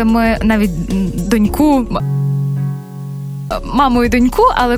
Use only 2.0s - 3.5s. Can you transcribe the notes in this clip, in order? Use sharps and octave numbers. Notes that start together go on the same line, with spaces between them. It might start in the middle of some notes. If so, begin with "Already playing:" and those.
Already playing: C#3 F#3 C#4
C#3 F#3 C#4